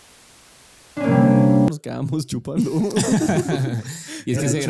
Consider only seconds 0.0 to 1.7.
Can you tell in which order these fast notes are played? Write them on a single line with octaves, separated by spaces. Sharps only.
D4 C#4 A#3 C3 G3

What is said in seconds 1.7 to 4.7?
nos quedábamos chupando. y es que se chupe.